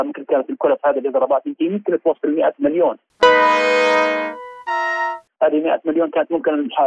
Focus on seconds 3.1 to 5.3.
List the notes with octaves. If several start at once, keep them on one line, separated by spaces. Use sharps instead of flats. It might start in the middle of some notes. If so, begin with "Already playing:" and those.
G#3 A#3 D#4 B4 B5
F4 E5 A#5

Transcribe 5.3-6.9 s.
هذه 100 مليون كانت ممكن